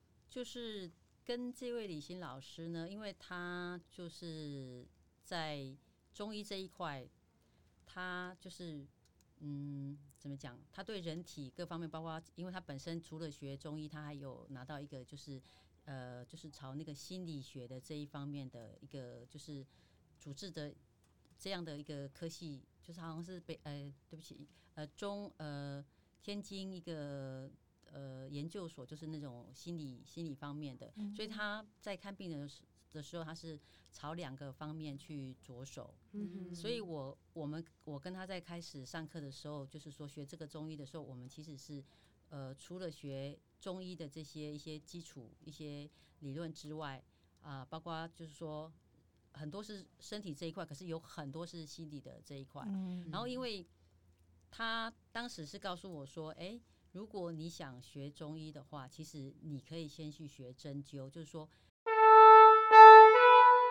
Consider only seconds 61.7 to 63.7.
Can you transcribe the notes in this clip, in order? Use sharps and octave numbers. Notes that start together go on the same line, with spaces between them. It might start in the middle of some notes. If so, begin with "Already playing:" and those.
A4
A4
B4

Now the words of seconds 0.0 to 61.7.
就是跟这位李欣老师呢，因为他就是在中医这一块，他就是。嗯，怎么讲？他对人体各方面，包括因为他本身除了学中医，他还有拿到一个就是呃，就是朝那个心理学的这一方面的一个就是主治的这样的一个科系，就是好像是北呃，对不起，呃中呃天津一个呃研究所，就是那种心理心理方面的，所以他在看病的时候。的时候，他是朝两个方面去着手，嗯，所以我我们我跟他在开始上课的时候，就是说学这个中医的时候，我们其实是呃除了学中医的这些一些基础一些理论之外，啊，包括就是说很多是身体这一块，可是有很多是心理的这一块。然后因为他当时是告诉我说，哎，如果你想学中医的话，其实你可以先去学针灸，就是说。